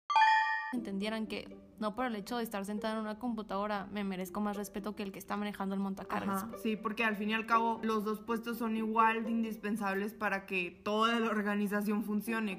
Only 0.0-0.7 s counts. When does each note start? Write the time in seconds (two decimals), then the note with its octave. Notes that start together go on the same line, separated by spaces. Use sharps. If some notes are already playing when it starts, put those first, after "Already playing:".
0.10 D6
0.16 A5
0.21 A6
0.27 A#6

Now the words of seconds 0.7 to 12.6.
entendieran que no por el hecho de estar sentada en una computadora me merezco más respeto que el que está manejando el montacargas. Ajá, sí, porque al fin y al cabo los dos puestos son igual de indispensables para que toda la organización funcione.